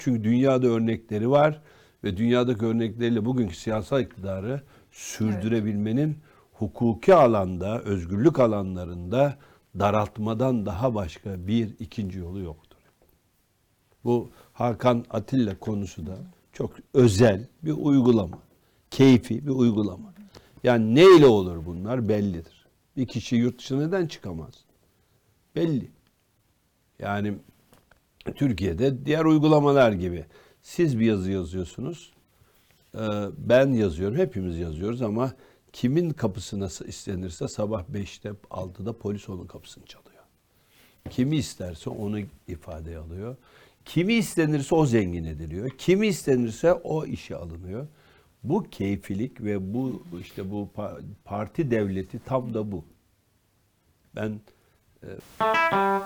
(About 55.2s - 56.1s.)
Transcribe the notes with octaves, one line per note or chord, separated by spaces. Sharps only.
A3
E4
G3